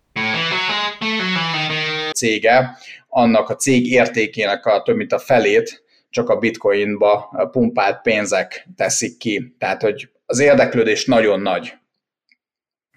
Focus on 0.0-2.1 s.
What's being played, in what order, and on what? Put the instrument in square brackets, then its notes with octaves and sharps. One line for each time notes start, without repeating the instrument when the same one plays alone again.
[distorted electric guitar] A2
E3
F#3
G#3
A3
F#3
E3
D#3
D#3